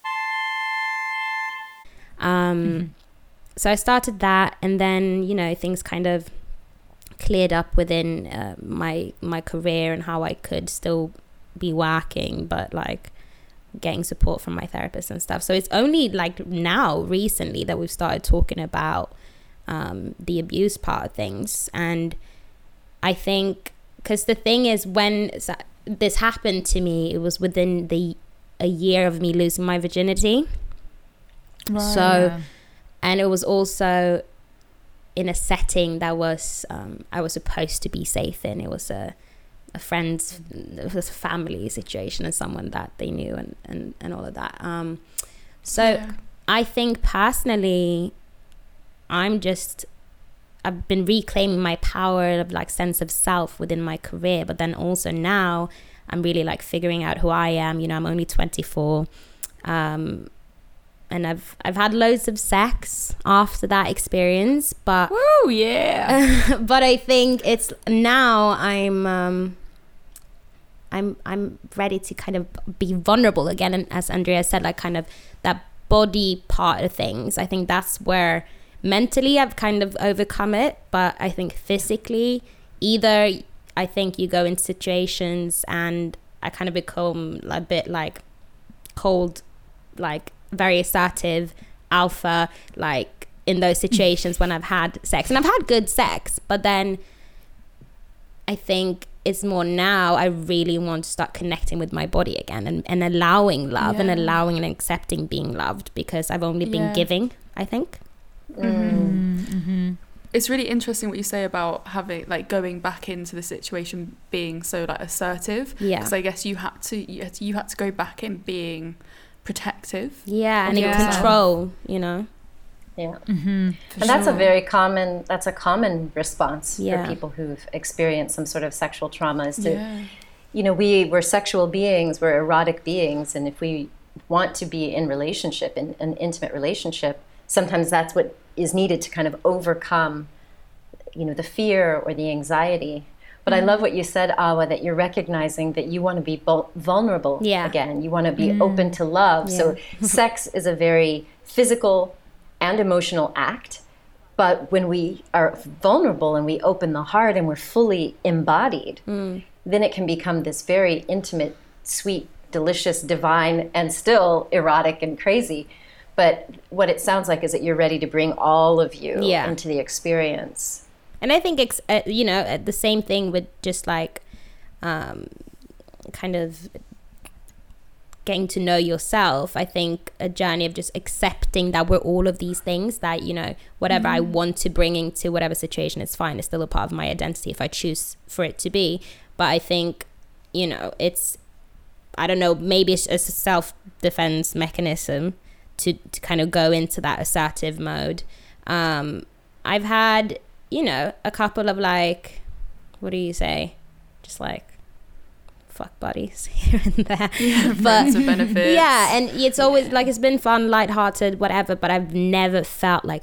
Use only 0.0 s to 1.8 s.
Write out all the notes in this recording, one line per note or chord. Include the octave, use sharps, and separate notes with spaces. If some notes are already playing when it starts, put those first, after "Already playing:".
A5 C6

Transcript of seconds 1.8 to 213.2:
Um, so i started that and then you know things kind of cleared up within uh, my my career and how i could still be working. But like getting support from my therapist and stuff. So it's only like now, recently, that we've started talking about um, the abuse part of things. And I think, because the thing is, when this happened to me, it was within the a year of me losing my virginity. So, and it was also in a setting that was um, I was supposed to be safe in. It was a a friend's it was a family situation and someone that they knew and and, and all of that. Um, so Yeah. I think personally, I'm just I've been reclaiming my power of like sense of self within my career, but then also now I'm really like figuring out who I am. You know, I'm only 24. Um, and I've I've had loads of sex after that experience, but oh yeah. but I think it's now I'm um I'm I'm ready to kind of be vulnerable again. And as Andrea said like kind of that body part of things I think that's where mentally I've kind of overcome it. But I think physically either I think you go in situations and I kind of become a bit like cold like very assertive alpha like in those situations when I've had sex. And I've had good sex but then I think it's more now I really want to start connecting with my body again and, and allowing love and allowing and accepting being loved because I've only been Yeah. giving, I think. Mm. Mm-hmm, mm-hmm. It's really interesting what you say about having like going back into the situation being so like assertive. Yeah. Because I guess you had to you had to, you had to go back in being protective. Yeah, and in Yeah. control, you know. Yeah. Mm-hmm. and that's a very common that's a common response Yeah. for people who've experienced some sort of sexual trauma is to Yeah. you know we we're sexual beings we're erotic beings and if we want to be in relationship in an intimate relationship sometimes that's what is needed to kind of overcome you know the fear or the anxiety but I love what you said, Awa, that you're recognizing that you want to be vul- vulnerable Yeah. again. You want to be open to love. So, sex is a very physical and emotional act. But when we are vulnerable and we open the heart and we're fully embodied, then it can become this very intimate, sweet, delicious, divine, and still erotic and crazy. But what it sounds like is that you're ready to bring all of you Yeah. into the experience. And I think it's uh, you know uh, the same thing with just like um, kind of getting to know yourself. I think a journey of just accepting that we're all of these things. That you know whatever I want to bring into whatever situation is fine. It's still a part of my identity if I choose for it to be. But I think you know it's I don't know maybe it's a self defense mechanism to to kind of go into that assertive mode. Um, I've had you know a couple of like what do you say just like fuck buddies here and there. But benefits. yeah and it's always like it's been fun lighthearted whatever but i've never felt like